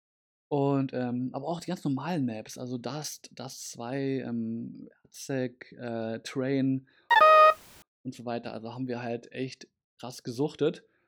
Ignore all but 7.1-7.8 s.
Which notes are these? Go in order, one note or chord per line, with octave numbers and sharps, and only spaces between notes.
A#5
A5
D#5